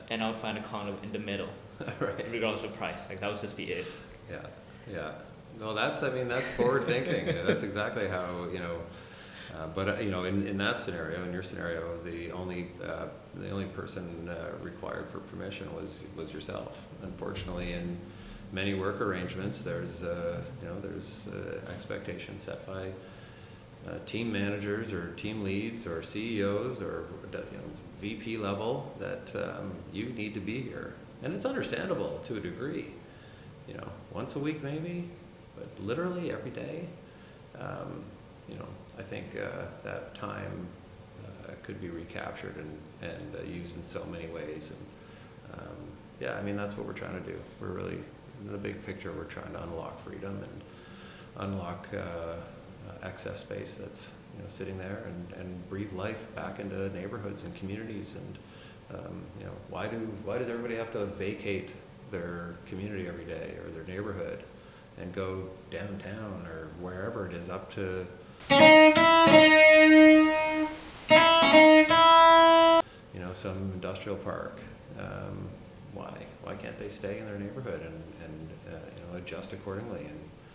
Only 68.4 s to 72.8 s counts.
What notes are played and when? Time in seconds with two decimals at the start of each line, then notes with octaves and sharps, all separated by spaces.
68.51 C#4
68.60 D#4
68.97 E4
69.27 C#4
69.33 D#4
71.11 D#4
71.17 E4
71.43 C#4
71.53 D#4
71.91 E4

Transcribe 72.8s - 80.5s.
you know some industrial park? Um, why? Why can't they stay in their neighborhood and, and uh, you know adjust accordingly and,